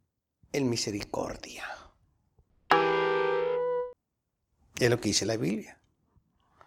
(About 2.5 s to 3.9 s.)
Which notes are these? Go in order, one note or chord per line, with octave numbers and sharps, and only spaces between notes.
E3 G4 G#4 A#4 B4